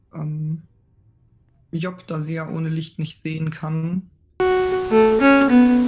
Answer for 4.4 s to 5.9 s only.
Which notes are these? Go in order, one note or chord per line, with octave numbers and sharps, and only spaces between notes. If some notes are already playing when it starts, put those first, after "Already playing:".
Already playing: F#4
A3
C#4
B3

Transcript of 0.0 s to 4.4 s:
ähm, Job, da sie ja ohne Licht nicht sehen kann,